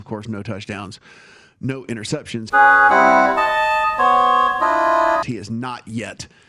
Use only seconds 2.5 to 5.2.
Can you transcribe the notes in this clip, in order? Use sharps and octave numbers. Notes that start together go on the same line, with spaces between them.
C#4 G#4 B4
G3 C4 E4 F#5
D#5 A5
B3 C5 C#5
D4 E4 F4 D#5